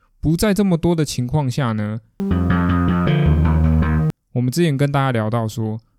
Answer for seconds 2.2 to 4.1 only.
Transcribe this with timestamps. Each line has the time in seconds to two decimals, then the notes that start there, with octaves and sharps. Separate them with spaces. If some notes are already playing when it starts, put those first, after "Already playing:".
Already playing: G3
2.30 F2
2.49 F2
2.69 F2
2.88 F2
3.06 D3 F3
3.25 D#2
3.44 D#2
3.63 D#2
3.82 D#2 D#3